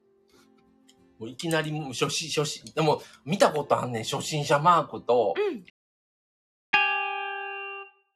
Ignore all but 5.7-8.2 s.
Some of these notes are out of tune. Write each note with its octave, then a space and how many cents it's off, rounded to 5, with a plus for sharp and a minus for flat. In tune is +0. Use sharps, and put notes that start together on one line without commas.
G4 +15 G#5 +0